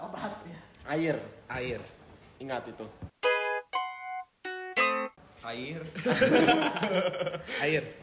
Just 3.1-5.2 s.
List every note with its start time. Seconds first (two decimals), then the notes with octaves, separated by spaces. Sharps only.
3.23 G#4 B4 D#5
3.73 F#5 C6
4.45 F#4
4.77 A3 C4 A#5 D#6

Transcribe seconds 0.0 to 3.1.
obat ya. Air. Air. Ingat itu.